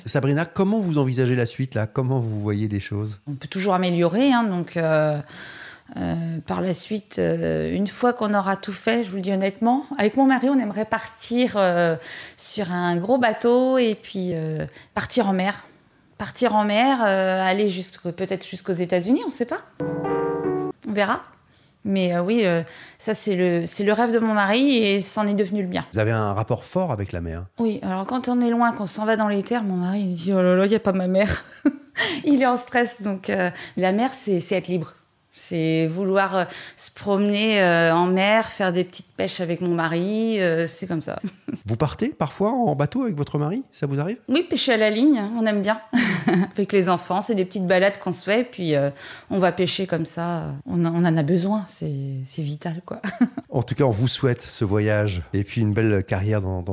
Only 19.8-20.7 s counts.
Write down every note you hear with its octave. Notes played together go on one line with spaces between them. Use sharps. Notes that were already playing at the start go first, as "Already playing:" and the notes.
Already playing: F#2 D3 E3 B4
G4
D3 A#4
D3 F#4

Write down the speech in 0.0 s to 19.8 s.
Sabrina, comment vous envisagez la suite là? Comment vous voyez les choses? On peut toujours améliorer. hein, donc, euh, euh, par la suite, euh, une fois qu'on aura tout fait, je vous le dis honnêtement, avec mon mari, on aimerait partir sur un gros bateau et puis partir en mer. Partir en mer, aller peut-être jusqu'aux États-Unis, on ne sait pas,